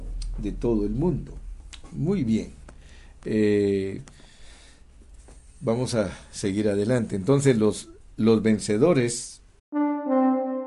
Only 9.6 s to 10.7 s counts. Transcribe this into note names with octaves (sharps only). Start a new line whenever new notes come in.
D4
C4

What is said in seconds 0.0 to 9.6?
de todo el mundo. Muy bien. Eh, vamos a seguir adelante. Entonces los, los vencedores,